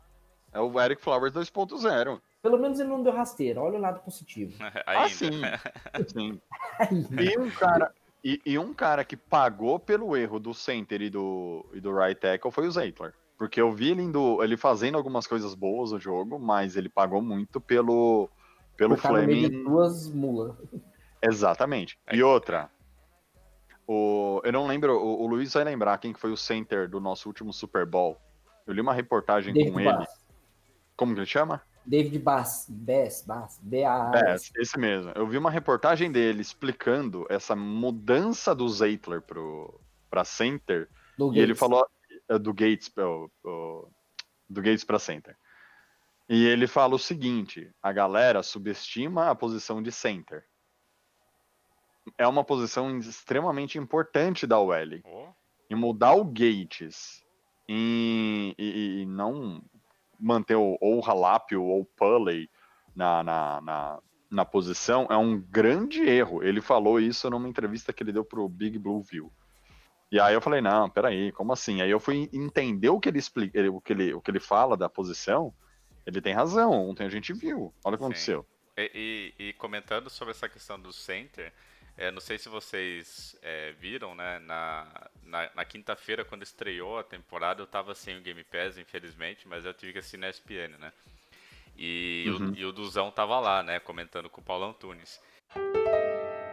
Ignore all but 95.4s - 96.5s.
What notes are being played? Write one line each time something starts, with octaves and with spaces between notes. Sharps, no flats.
G4
A4
E5
D#5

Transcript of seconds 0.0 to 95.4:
É o Eric Flowers 2.0. Pelo menos ele não deu rasteira, olha o lado positivo. Ainda. Ah, sim. sim. E um cara, e, e um cara que pagou pelo erro do center e do, e do right tackle foi o Zeitler. Porque eu vi ele, indo, ele fazendo algumas coisas boas no jogo, mas ele pagou muito pelo, pelo Fleming. duas mulas. Exatamente. E outra, o, eu não lembro, o, o Luiz vai lembrar quem que foi o center do nosso último Super Bowl. Eu li uma reportagem com David ele. Bass. Como que ele chama? David Bass. Bass, Bass. É, B-A-S. esse mesmo. Eu vi uma reportagem dele explicando essa mudança do Zeitler pro, pra center. do E ele Gates. falou é, do Gates, o- do Gates para center. E ele fala o seguinte: a galera subestima a posição de center. É uma posição extremamente importante da OL. Oh, E mudar o Gates e, e- e não manter o, ou o Halapio ou o Pulley na, na, na, na posição é um grande erro. Ele falou isso numa entrevista que ele deu pro Big Blue View. E aí eu falei, não, peraí, como assim? Aí eu fui entender o que ele explica, o que ele, o que ele fala da posição. Ele tem razão, ontem a gente viu. Olha o que Sim. aconteceu. E, e- e comentando sobre essa questão do center, é, não sei se vocês é, viram, né? Na, na, na quinta-feira, quando estreou a temporada, eu tava sem o Game Pass, infelizmente, mas eu tive que assistir na ESPN, né? E, Uhum. o, e o Duzão tava lá, né? Comentando com o Paulo Antunes.